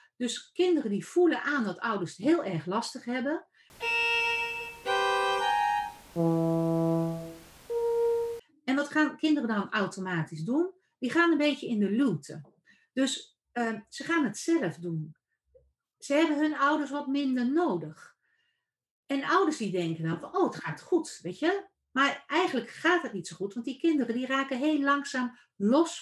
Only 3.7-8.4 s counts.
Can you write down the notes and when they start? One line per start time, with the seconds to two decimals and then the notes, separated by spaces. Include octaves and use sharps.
3.81 A#4 E7
4.86 G4 B4 C5 G5
5.40 G#5 A#5
6.18 E3
7.70 A#4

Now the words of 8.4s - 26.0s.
En wat gaan kinderen dan automatisch doen? Die gaan een beetje in de looten. Dus uh, ze gaan het zelf doen. Ze hebben hun ouders wat minder nodig. En ouders die denken dan van, oh, het gaat goed, weet je. Maar eigenlijk gaat het niet zo goed, want die kinderen die raken heel langzaam los